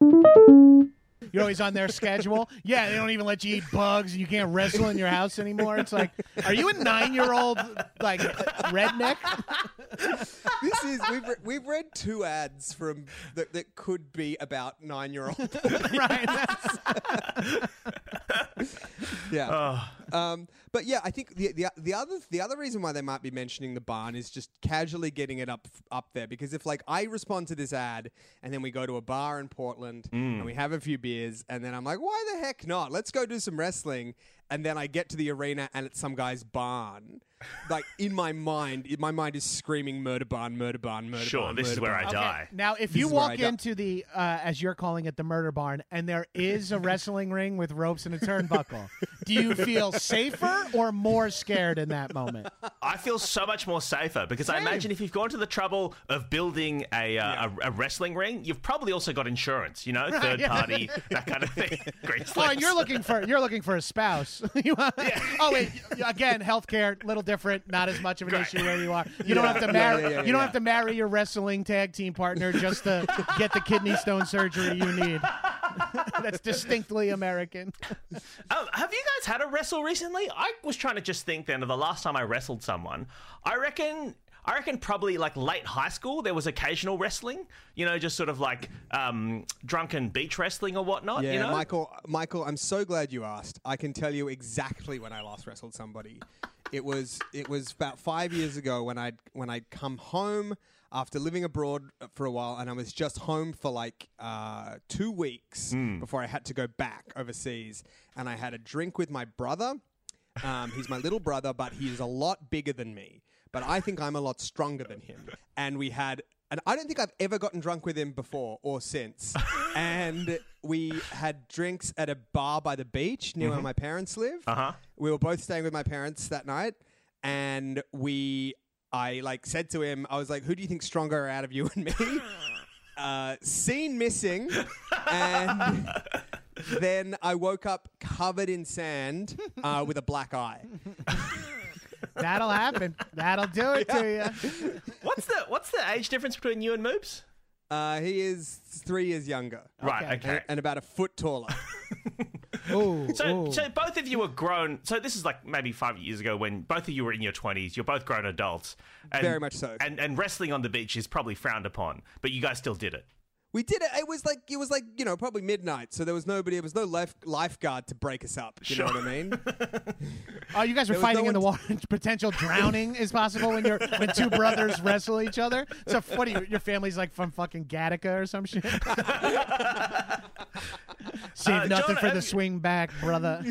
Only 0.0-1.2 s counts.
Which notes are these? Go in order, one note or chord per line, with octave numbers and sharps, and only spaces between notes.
D4
E4
D#5
A4
C#4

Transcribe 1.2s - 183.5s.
You're always on their schedule. Yeah, they don't even let you eat bugs, and you can't wrestle in your house anymore. It's like, are you a nine year old like redneck? this is we've re- we've read two ads from that, that could be about nine year old. right? Yeah. Uh, Um, but yeah, I think the, the the other the other reason why they might be mentioning the barn is just casually getting it up up there because if like I respond to this ad and then we go to a bar in Portland and we have a few beers and then I'm like, why the heck not? Let's go do some wrestling. And then I get to the arena and it's some guy's barn. Like in my mind, in my mind is screaming murder barn, murder barn, murder barn. Sure, barn. this is murder where barn. I die. Now, if This you is where I walk die. into the, uh, as you're calling it, the murder barn, and there is a wrestling ring with ropes and a turnbuckle, do you feel safer or more scared in that moment? I feel so much more safer because I imagine if you've gone to the trouble of building a, uh, a, a wrestling ring, you've probably also got insurance, you know, third yeah. party, that kind of thing. Green Oh, and you're looking for you're looking for a spouse. Want- Oh wait, again, healthcare, little different, not as much of an Right. issue where you are. You don't Yeah. have to Yeah, marry. yeah, yeah, you don't yeah. have to marry your wrestling tag team partner just to get the kidney stone surgery you need. That's distinctly American. Um, have you guys had a wrestle recently? I was trying to just think then of the last time I wrestled someone. I reckon. I reckon probably like late high school there was occasional wrestling, you know, just sort of like um, drunken beach wrestling or whatnot. Yeah, you know, Michael. Michael, I'm so glad you asked. I can tell you exactly when I last wrestled somebody. It was it was about five years ago when I'd when I'd come home after living abroad for a while, and I was just home for like uh, two weeks before I had to go back overseas, and I had a drink with my brother. Um, he's my little brother, but he is a lot bigger than me. But I think I'm a lot stronger than him. And we had, and I don't think I've ever gotten drunk with him before or since. and we had drinks at a bar by the beach near where my parents live. Uh-huh. We were both staying with my parents that night, and we, I like said to him, I was like, "Who do you think's stronger out of you and me?" uh, scene missing, and then I woke up covered in sand uh, with a black eye. That'll happen. That'll do it to you. What's the what's the age difference between you and Moobs? Uh, he is three years younger. Right. Okay. Okay. And, and about a foot taller. Ooh, So, ooh. so both of you were grown. So this is like maybe five years ago when both of you were in your twenties. You're both grown adults. And, Very much so. And and wrestling on the beach is probably frowned upon, but you guys still did it. We did it. It was like it was like you know probably midnight, so there was nobody. There was no life lifeguard to break us up. You know what I mean? Oh, you guys were There was fighting no in the one water. Potential drowning is possible when you're when two brothers wrestle each other. So what? Are you, your family's like from fucking Gattaca or some shit. Save Uh, nothing Jon, for have the you- swing back, brother.